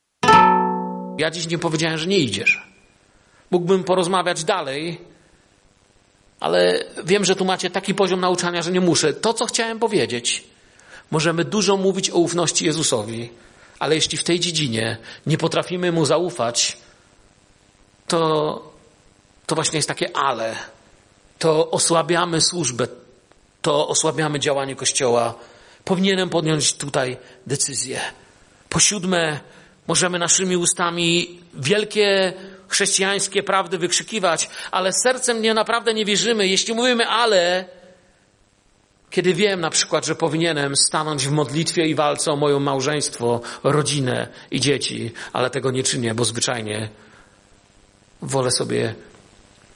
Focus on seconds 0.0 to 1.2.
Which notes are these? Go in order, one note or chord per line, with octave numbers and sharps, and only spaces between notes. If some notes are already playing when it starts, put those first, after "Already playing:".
F#3 B3 A4